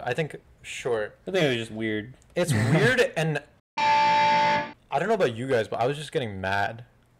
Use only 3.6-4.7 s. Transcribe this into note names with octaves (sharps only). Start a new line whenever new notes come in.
F3 D4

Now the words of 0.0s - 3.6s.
I think sure, I think it was just weird. it's weird, and